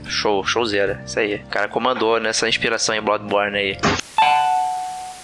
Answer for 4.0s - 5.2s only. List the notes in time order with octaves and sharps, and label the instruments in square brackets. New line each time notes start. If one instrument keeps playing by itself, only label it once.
[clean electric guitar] F#5 A5